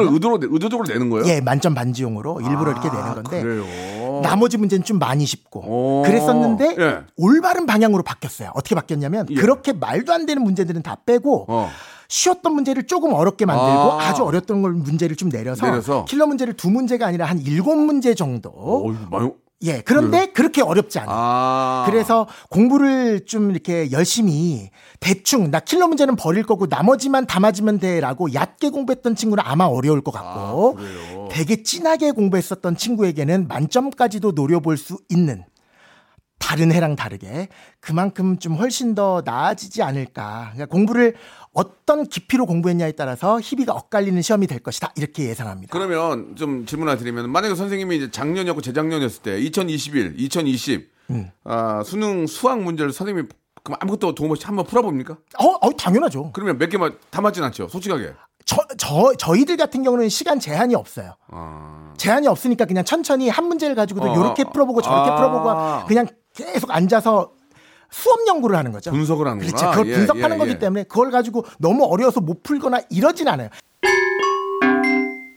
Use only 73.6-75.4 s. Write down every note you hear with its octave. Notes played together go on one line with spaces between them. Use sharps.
F#4 G4 G#5 G#6 A6 C#7
G4 C#6
C4 D4 G4
C7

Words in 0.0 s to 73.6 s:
그거를 의도로 내- 의도적으로 내는 거예요? 예, 만점 반지용으로 일부러 이렇게 내는 건데 아, 그래요. 나머지 문제는 좀 많이 쉽고 오. 그랬었는데 예. 올바른 방향으로 바뀌었어요. 어떻게 바뀌었냐면 예. 그렇게 말도 안 되는 문제들은 다 빼고 어. 쉬웠던 문제를 조금 어렵게 만들고 아. 아. 주 어렸던 걸 문제를 좀 내려서, 내려서? 킬러 문제를 두 문제가 아니라 한 일곱 문제 정도. 어, 많이 예. 그런데 그 렇게 어렵지 않아요. 아. 그래서 공부를 좀 이렇게 열심히 대충 나 킬러 문제는 버릴 거고 나머지만 다 맞으면 돼라고 얕게 공부했던 친구는 아마 어려울 것 같고 되게 진하게 공부했었던 친구에게는 만점까지도 노려볼 수 있는 다른 해랑 다르게 그만큼 좀 훨씬 더 나아지지 않을까. 그러니까 공부를 어떤 깊이로 공부했냐에 따라서 희비가 엇갈리는 시험이 될 것이다. 이렇게 예상합니다. 그러면 좀 질문 하나 드리면 만약에 선생님이 이제 작년이었고 재작년이었을 때 2021, 2020 음. 아, 수능 수학 문제를 선생님이 그럼 아무것도 도움 없이 한번 풀어봅니까? 어, 어 당연하죠. 그러면 몇 개만 다 맞진 않죠, 솔직하게. 저, 저, 저희들 같은 경우는 시간 제한이 없어요. 제한이 없으니까 그냥 천천히 한 문제를 가지고도 어, 요렇게 어, 풀어보고 저렇게 아. 풀어보고 그냥 계속 앉아서 수업 연구를 하는 거죠. 분석을 하는구나. 그렇죠. 그걸 예, 분석하는 예, 거기 예. 때문에 그걸 가지고 너무 어려워서 못 풀거나 이러진 않아요.